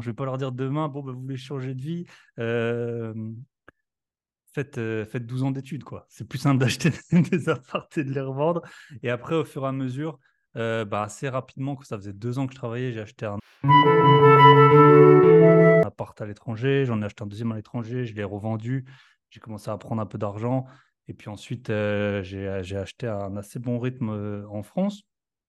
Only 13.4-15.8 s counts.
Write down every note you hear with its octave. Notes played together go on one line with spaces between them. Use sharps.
C#3
D3 B5
E3 A4
C#3 B5
C#3 A4
B5
A4
D3 A4
F#4
A4
E3 A4
E5
E5